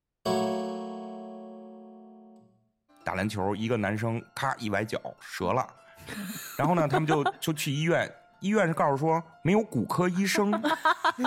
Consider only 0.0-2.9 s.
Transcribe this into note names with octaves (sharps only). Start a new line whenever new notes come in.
F#3 A3 A#3 E4 F#4